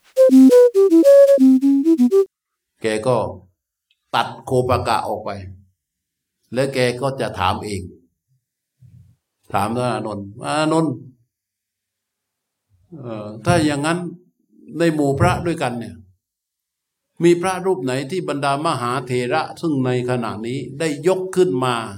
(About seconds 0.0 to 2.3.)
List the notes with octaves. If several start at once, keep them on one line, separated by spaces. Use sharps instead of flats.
C5
C4
B4
G4
E4
C#5
C#5
C4
C#4
E4
B3
G4